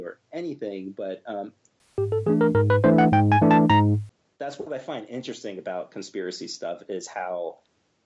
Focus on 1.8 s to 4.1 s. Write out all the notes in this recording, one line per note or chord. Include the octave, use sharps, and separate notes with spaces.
G#2 G4
A4
E3 A3 D4 G#4
A#4
G#2 A#4
B4
E3 A3 D4 C5
F#5
G#2 G5
G#5
E3 A3 D4
A5
G#2 A#5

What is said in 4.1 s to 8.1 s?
that's what I find interesting about conspiracy stuff is how